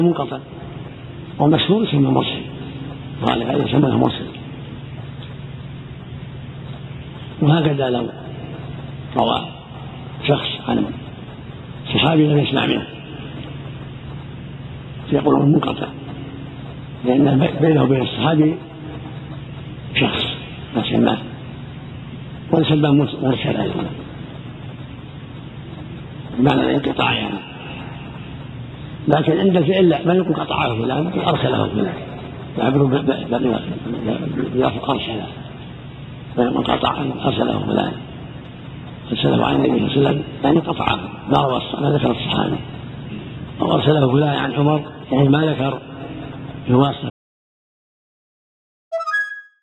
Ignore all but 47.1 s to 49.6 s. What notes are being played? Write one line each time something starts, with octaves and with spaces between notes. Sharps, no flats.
E5
E6
D#6
G#6